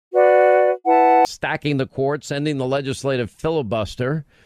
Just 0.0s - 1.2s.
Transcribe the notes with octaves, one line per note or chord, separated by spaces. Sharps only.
F#4 B4 D5
E4 B4 F#5 A5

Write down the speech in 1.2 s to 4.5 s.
stacking the courts, ending the legislative filibuster.